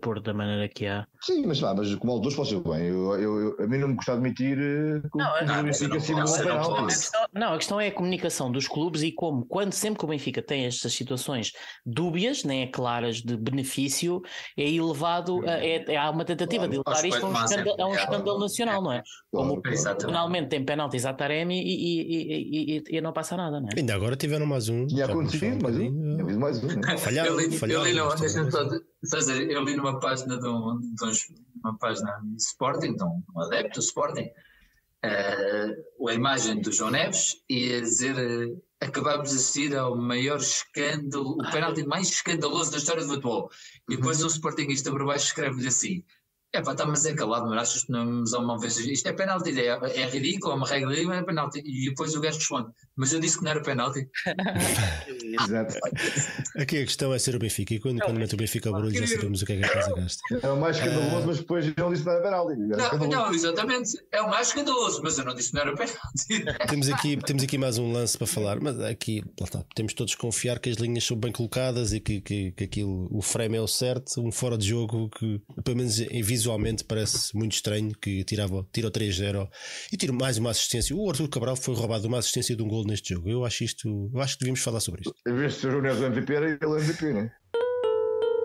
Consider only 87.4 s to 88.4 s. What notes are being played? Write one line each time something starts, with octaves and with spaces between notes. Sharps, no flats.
A#4
B4
A4
A#4